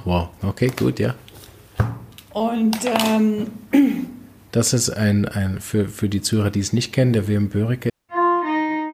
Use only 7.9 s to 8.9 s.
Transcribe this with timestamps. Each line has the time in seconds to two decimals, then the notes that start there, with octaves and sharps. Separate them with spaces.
8.12 F4
8.44 D#4